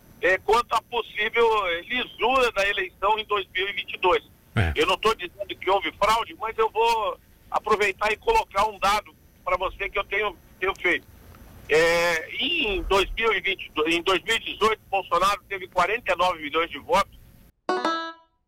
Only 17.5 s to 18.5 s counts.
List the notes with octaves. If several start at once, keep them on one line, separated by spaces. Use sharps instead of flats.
F#4
B3
E4